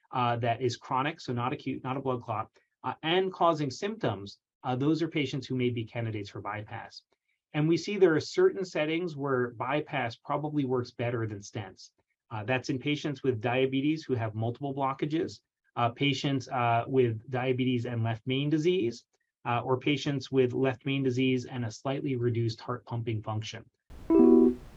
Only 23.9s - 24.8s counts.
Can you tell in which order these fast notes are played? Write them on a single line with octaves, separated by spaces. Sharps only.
E4 G4 B3 F#4